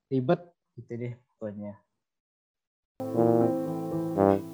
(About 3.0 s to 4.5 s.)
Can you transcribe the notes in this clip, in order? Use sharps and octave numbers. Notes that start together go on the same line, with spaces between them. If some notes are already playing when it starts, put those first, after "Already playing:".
Already playing: A2 C4
A#2 E3
C4
E3
E3
G2 E4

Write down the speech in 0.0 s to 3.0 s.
Ribet gitu deh pokoknya.